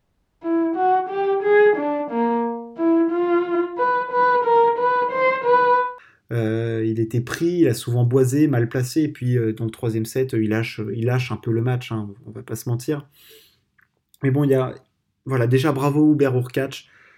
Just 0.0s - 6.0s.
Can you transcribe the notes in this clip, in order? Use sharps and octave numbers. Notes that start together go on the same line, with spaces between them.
E4
F#4
G4
G#4
D4
A#3
E4
F4
B4
B4
A#4
B4
C5
B4